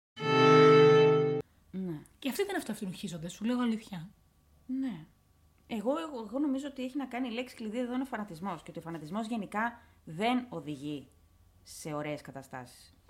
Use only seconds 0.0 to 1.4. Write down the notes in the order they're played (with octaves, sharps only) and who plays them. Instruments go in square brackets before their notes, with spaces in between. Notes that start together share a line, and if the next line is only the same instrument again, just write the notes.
[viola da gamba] C3 D#3 A4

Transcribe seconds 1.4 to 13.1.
Ναι. Και αυτοί δεν αυτοευθυνοχίζονται, σου λέω αλήθεια. ναι. Εγώ, εγώ, εγώ νομίζω ότι έχει να κάνει η λέξη κλειδί εδώ είναι ο φανατισμός. Και ότι ο φανατισμός γενικά δεν οδηγεί σε ωραίες καταστάσεις.